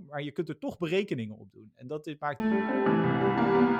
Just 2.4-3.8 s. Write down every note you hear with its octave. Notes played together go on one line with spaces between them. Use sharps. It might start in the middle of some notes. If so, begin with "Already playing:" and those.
Already playing: A3
G3
C4
E3
C2
G3
A#3
B3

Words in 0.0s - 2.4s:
Maar je kunt er toch berekeningen op doen. En dat maakt